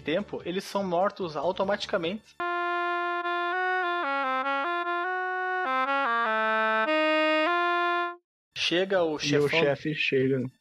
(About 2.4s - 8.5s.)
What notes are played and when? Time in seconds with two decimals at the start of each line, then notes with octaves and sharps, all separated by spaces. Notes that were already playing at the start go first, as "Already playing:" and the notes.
Already playing: F4
3.23 F4
3.53 F#4
3.83 F4
4.04 C#4
4.24 C4
4.44 C#4
4.64 F4
4.84 F4
5.05 F#4
5.65 C4
5.86 C#4
6.06 A#3
6.26 A3
6.87 D#4
7.47 F4